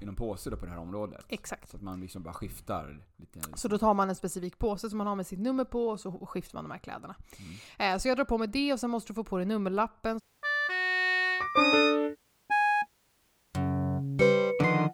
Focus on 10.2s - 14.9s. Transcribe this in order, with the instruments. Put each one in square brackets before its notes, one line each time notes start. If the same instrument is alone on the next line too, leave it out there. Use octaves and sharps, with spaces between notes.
[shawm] D5
F#4
[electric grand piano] D6 A#6
[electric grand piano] C#4 D4 C5 [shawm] D#6
[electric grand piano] D4 A4
[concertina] G#5
[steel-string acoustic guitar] F#2 [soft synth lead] C#3
[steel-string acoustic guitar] G3 C5 [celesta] B4 C#7
[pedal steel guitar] D3 D#3 C6 [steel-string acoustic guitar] F3 D#5 [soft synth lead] F#5